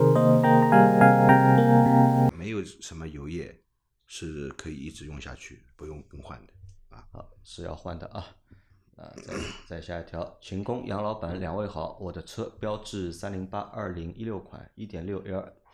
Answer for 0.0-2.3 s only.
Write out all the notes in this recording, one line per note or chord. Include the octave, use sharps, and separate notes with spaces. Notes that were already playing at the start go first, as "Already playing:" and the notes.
Already playing: C3 D#3 G#4 A#4 C5
A#3 C5 D#5
A#3 G5 A#5
A#5
G3 F5 G#5
C3 F5 G#5
C3 G5 A#5
A#3
C3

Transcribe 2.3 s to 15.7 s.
没有什么油液是可以一直用下去不用更换的啊。好，是要换的啊。啊，再 再下一条，秦工杨老板两位好，我的车标致三零八二零一六款，一点六 L